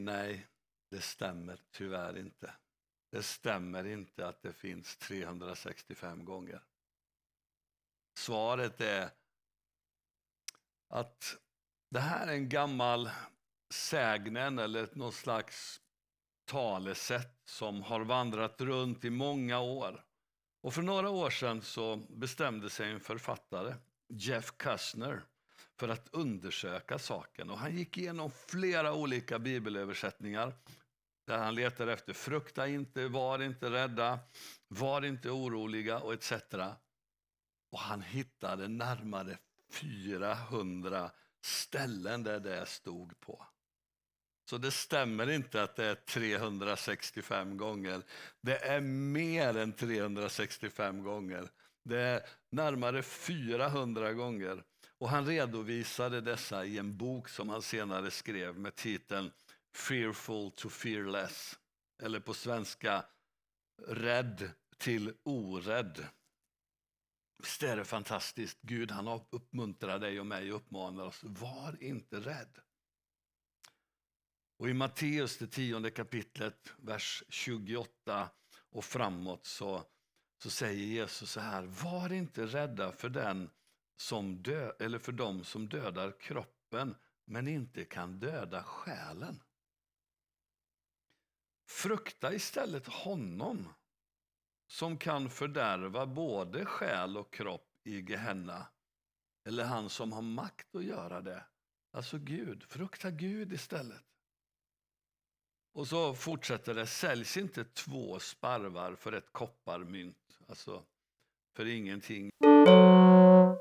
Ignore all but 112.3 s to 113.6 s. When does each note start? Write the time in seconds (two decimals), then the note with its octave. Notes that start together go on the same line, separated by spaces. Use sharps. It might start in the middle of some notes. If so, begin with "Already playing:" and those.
112.43 D4 A4
112.66 F#3 C5 C#5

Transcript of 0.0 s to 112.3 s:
nej, det stämmer tyvärr inte. Det stämmer inte att det finns 365 gånger. Svaret är att det här är en gammal sägnen eller någon slags talesätt som har vandrat runt i många år. Och för några år sedan så bestämde sig en författare, Jeff Kussner, för att undersöka saken. Och han gick igenom flera olika bibelöversättningar där han letade efter frukta inte, var inte rädda, var inte oroliga och etc. Och han hittade närmare 400 ställen där det stod på. Så det stämmer inte att det är 365 gånger. Det är mer än 365 gånger. Det är närmare 400 gånger. Och han redovisade dessa i en bok som han senare skrev med titeln Fearful to fearless. Eller på svenska Rädd till orädd. Visst är det fantastiskt? Gud han uppmuntrar dig och mig och uppmanar oss. Var inte rädd. Och i Matteus, det tionde kapitlet, vers 28 och framåt så, så säger Jesus så här. Var inte rädda för den som dö eller för dem som dödar kroppen men inte kan döda själen. Frukta istället honom som kan fördärva både själ och kropp i Gehenna, eller han som har makt att göra det. Alltså Gud, frukta Gud istället. Och så fortsätter det, säljs inte två sparvar för ett kopparmynt, alltså för ingenting